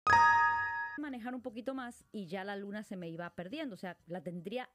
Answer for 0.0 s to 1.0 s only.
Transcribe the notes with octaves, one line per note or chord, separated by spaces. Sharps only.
A#5 D#6 G#6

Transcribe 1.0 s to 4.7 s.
manejar un poquito más y ya la luna se me iba perdiendo. O sea, la tendría